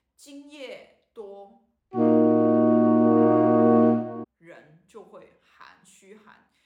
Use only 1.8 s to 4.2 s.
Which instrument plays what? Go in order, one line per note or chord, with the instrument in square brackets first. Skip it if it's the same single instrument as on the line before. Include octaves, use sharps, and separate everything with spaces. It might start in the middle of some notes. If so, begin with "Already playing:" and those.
[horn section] A#2 A#3 D#4 F#4